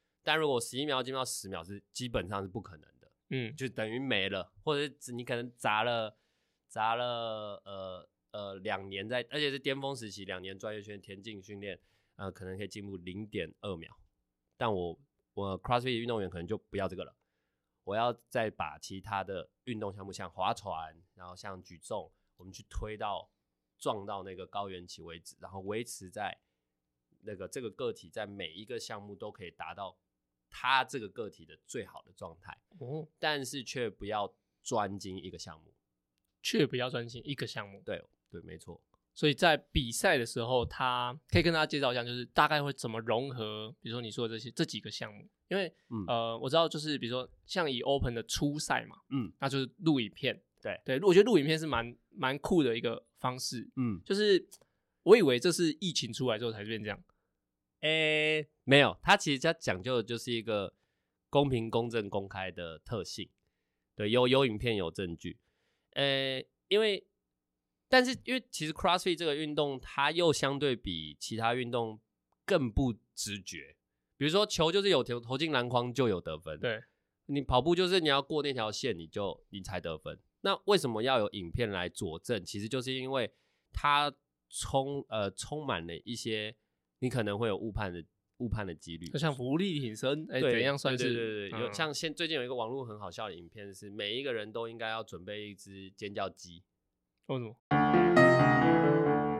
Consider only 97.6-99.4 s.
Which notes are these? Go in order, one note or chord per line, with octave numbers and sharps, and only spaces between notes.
D2
F3
C3 D#5
D2
E3
D3
D2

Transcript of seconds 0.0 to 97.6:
但如果十一秒进到十秒是基本上是不可能的。嗯，就等于没了，或者是你可能砸了砸了呃呃两年在，而且是巅峰时期两年专业圈田径训练，呃，可能可以进步零点二秒，但我 我 CrossFit 运动员可能就不要这个了，我要再把其他的运动项目像划船，然后像举重，我们去推到撞到那个高原期为止，然后维持在那个这个个体在每一个项目都可以达到。他这个个体的最好的状态，哦，但是却不要专精一个项目，却不要专精一个项目，对对，没错。所以在比赛的时候，他可以跟大家介绍一下，就是大概会怎么融合，比如说你说的这些这几个项目，因为、嗯、呃，我知道就是比如说像以 Open 的初赛嘛，嗯，那就是录影片，对。对，我觉得录影片是蛮蛮酷的一个方式，嗯，就是我以为这是疫情出来之后才变这样。诶、欸，没有，它其实它讲究的就是一个公平、公正、公开的特性。对，有有影片，有证据。呃、欸，因为，但是因为其实 CrossFit 这个运动，它又相对比其他运动 更不直觉。比如说球就是有投投进篮筐就有得分，对，你跑步就是你要过那条线，你就你才得分。那为什么要有影片来佐证？其实就是因为它充呃充满了一些。你可能会有误判的误判的几率，就像浮力挺身，哎，怎样算是？对对对，对，有像现最近有一个网络很好笑的影片，是每一个人都应该要准备一只尖叫鸡，为什么？